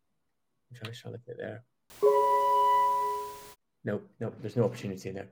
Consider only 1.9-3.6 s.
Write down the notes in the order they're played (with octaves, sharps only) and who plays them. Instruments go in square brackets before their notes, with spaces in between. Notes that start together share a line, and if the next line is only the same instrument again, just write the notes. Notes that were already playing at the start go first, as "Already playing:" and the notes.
[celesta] G#4 C#5 [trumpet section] B5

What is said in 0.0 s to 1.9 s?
I'm trying to look at there.